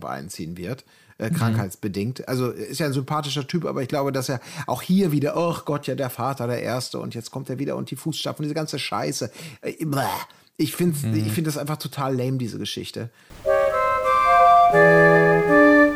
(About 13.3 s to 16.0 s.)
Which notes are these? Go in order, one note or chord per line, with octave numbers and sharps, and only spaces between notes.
G4 C#5 D#5
C5 E6
C5 D6
F5
E3 G#4 D5
D4 D5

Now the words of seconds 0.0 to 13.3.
einziehen wird. Äh, krankheitsbedingt. Also ist ja ein sympathischer Typ, aber ich glaube, dass er auch hier wieder, oh Gott, ja, der Vater, der Erste und jetzt kommt er wieder und die Fußstapfen, diese ganze Scheiße. Äh, bäh. Ich finde ich finde das einfach total lame, diese Geschichte